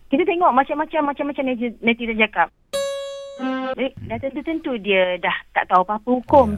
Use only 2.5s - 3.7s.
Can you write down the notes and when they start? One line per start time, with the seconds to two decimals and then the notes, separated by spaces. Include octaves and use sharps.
2.74 C#5
3.40 C4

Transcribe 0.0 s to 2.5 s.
kita tengok macam-macam macam-macam netizen, cakap.